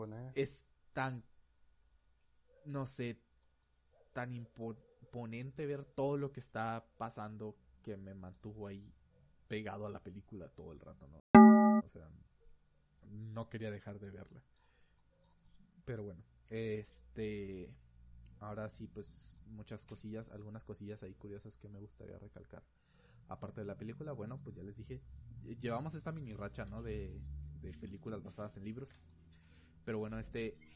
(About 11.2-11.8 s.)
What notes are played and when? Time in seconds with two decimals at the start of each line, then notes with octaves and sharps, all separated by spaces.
11.35 A3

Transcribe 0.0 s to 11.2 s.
es tan, no sé, tan imponente ver todo lo que está pasando que me mantuvo ahí pegado a la película todo el rato, ¿no?